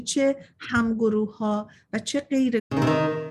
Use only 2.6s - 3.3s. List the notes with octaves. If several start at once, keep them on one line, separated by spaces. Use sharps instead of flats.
C#3
D#3
C3
D#3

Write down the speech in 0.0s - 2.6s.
چه همگروه ها و چه غیر